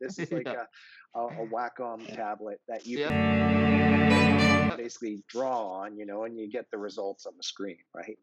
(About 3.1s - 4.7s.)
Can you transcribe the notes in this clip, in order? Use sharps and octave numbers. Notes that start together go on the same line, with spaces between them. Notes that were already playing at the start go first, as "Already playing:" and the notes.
Already playing: F#2 D3 A3
B4
D5